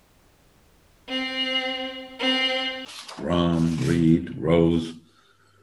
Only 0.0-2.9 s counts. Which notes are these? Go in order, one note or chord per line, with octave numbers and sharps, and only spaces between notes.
C4
C4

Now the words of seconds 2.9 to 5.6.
Ron, Reed, Rose,